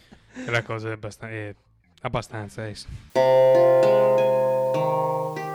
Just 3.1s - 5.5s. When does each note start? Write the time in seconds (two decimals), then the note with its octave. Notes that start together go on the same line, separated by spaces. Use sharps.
3.16 C3
3.55 F4
3.83 G#3
4.18 G#5
4.74 D#3
5.36 G4